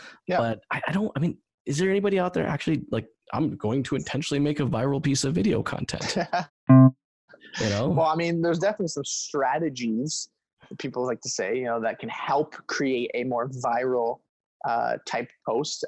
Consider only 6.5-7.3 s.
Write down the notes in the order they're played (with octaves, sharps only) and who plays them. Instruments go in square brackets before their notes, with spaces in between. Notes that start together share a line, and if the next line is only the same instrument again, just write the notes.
[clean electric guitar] C3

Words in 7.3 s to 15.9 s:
You know? well, I mean, there's definitely some strategies people like to say, you know, that can help create a more viral uh, type post.